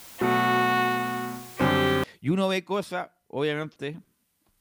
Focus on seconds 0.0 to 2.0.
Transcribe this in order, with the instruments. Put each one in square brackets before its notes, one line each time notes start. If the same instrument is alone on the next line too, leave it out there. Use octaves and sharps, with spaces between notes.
[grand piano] B2 F#3 A3 [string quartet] F#4
[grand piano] F#2 D3 G3 C4 [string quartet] G4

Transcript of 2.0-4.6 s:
Y uno ve cosas, obviamente,